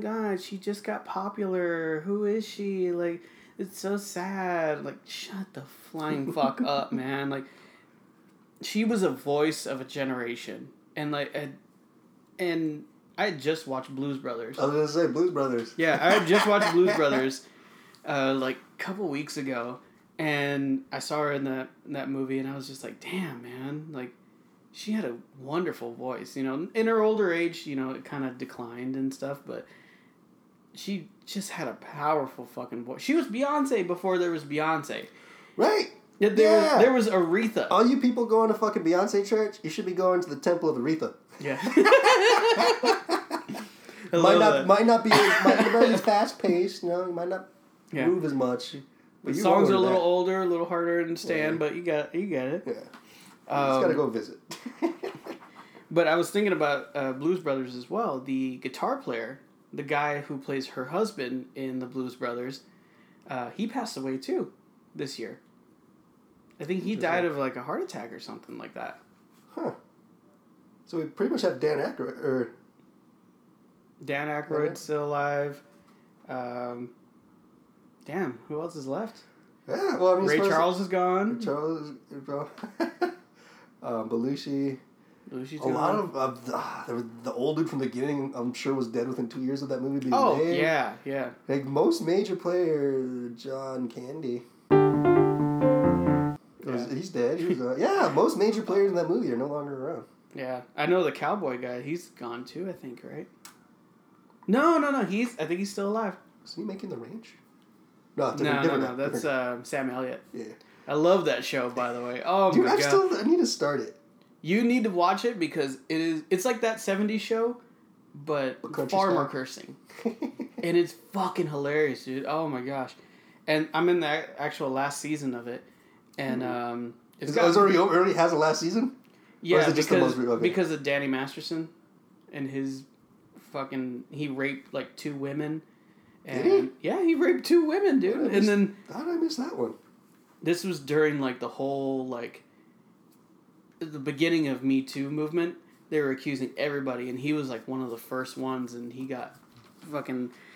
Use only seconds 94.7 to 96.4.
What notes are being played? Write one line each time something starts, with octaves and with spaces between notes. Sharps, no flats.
D3 G4
D3
F4
D3 G4
D3
D3 C4
F2
D3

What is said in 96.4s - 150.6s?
was- Yeah. He's dead. He was, uh, yeah, most major players in that movie are no longer around. Yeah, I know the cowboy guy. He's gone too. I think, right? No, no, no. He's. I think he's still alive. Is he making the range? No, No, no, no. That's uh, Sam Elliott. yeah. I love that show, by the way. Oh Dude, my I god! still I need to start it. You need to watch it because it is. It's like that '70s show, but But far more cursing, and it's fucking hilarious, dude. Oh my gosh! And I'm in the actual last season of it, and um, it's Is, got- it already over? Already has a last season? Yeah, is it just because, okay. because of Danny Masterson and his fucking he raped like two women. And Did Yeah, he raped two women, dude. And then How did I miss that one? this was during like the whole like the beginning of Me Too movement. They were accusing everybody and he was like one of the first ones and he got fucking